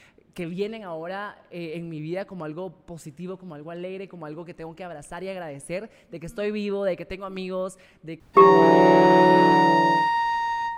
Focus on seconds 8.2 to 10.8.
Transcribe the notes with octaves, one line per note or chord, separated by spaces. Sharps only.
D3 E3 F#3 G4 A#5